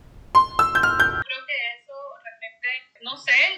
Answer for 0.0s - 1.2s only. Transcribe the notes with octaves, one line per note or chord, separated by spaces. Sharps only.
C6
E6
G6
F6
G6